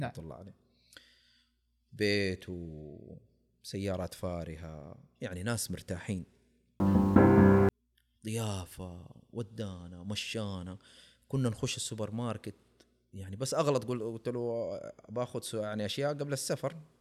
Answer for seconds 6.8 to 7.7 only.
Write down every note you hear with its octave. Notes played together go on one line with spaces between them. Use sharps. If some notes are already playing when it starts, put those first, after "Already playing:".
Already playing: G2 F3
G2
C2 G2 C3
G2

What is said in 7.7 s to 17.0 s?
ضيافة ودانا مشانا كنا نخش السوبر ماركت يعني بس أغلط قل- قلت له باخذ يعني أشياء قبل السفر